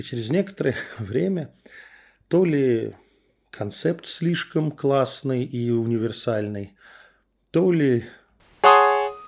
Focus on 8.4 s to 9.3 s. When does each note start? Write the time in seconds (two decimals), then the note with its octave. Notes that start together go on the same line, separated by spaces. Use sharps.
8.64 G#4 C#5 F#5 A5 C6 D#6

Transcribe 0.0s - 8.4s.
через некоторое время то ли концепт слишком классный и универсальный, то ли